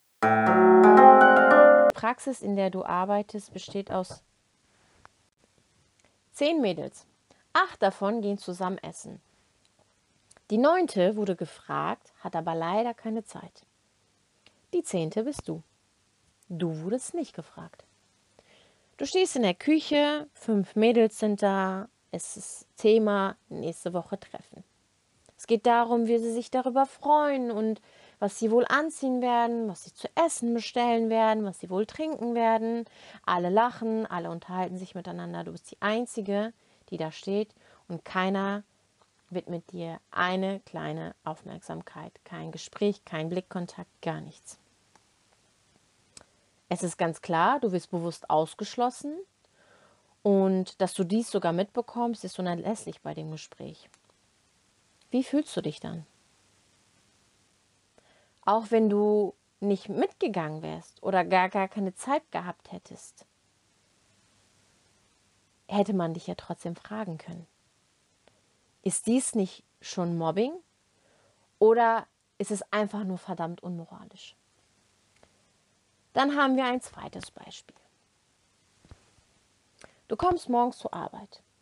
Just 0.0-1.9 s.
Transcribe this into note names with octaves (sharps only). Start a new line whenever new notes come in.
A2
F#3
G#3
C4
F#5
F5
D4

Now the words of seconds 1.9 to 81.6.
Praxis, in der du arbeitest, besteht aus zehn Mädels. Acht davon gehen zusammen essen. Die neunte wurde gefragt, hat aber leider keine Zeit. Die zehnte bist du. Du wurdest nicht gefragt. Du stehst in der Küche, fünf Mädels sind da, es ist Thema nächste Woche Treffen. Es geht darum, wie sie sich darüber freuen und was sie wohl anziehen werden, was sie zu essen bestellen werden, was sie wohl trinken werden. Alle lachen, alle unterhalten sich miteinander. Du bist die Einzige, die da steht und keiner widmet dir eine kleine Aufmerksamkeit. Kein Gespräch, kein Blickkontakt, gar nichts. Es ist ganz klar, du wirst bewusst ausgeschlossen und dass du dies sogar mitbekommst, ist unerlässlich bei dem Gespräch. Wie fühlst du dich dann? Auch wenn du nicht mitgegangen wärst oder gar, gar keine Zeit gehabt hättest, hätte man dich ja trotzdem fragen können. Ist dies nicht schon Mobbing oder ist es einfach nur verdammt unmoralisch? Dann haben wir ein zweites Beispiel. Du kommst morgens zur Arbeit.